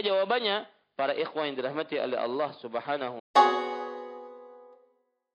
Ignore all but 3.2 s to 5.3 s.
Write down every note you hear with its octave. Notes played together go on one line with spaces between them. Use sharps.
B3 C4 F#4 G#4 C#5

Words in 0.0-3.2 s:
jawabannya, para ikhwan yang dirahmati oleh Allah subhanahu